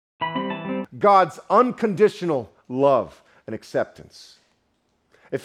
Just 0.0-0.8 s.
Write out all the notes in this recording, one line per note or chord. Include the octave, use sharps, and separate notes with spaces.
E3 B5
G3 C4 B5
E3 A5
G3 C4